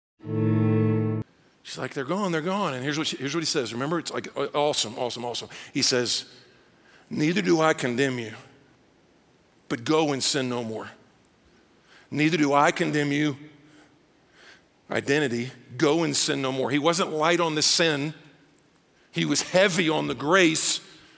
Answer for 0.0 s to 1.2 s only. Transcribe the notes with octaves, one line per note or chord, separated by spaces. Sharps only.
A2 D#3 A3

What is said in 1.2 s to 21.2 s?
She's like, They're gone, they're gone. And here's what, she, here's what he says. Remember, it's like uh, awesome, awesome, awesome. He says, Neither do I condemn you, but go and sin no more. Neither do I condemn you. Identity, go and sin no more. He wasn't light on the sin, he was heavy on the grace